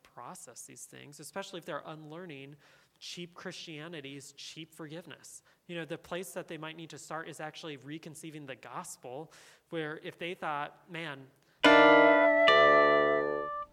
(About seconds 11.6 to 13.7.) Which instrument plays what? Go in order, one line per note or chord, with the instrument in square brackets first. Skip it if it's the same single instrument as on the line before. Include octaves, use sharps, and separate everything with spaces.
[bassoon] D#3 [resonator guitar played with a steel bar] D4 [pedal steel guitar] B4 F5 [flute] E5
[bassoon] D2 [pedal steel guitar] D5